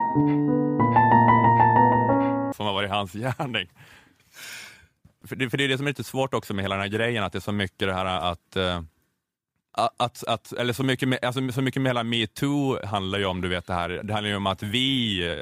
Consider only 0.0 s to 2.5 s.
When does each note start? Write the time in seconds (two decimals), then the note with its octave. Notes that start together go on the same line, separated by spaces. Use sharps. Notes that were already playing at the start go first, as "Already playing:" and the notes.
Already playing: A#5
0.15 D3
0.48 B3
0.79 A#2 B5
0.96 A5
1.12 A#2 A#5
1.28 B5
1.44 A#2 A#5
1.60 A5
1.76 B3 A#5
1.92 A#5
2.09 C#4